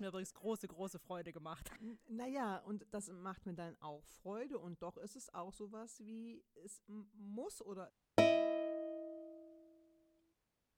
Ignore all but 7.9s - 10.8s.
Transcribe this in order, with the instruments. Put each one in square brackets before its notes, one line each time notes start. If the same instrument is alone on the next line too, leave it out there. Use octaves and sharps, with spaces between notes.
[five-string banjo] E4 [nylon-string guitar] D#5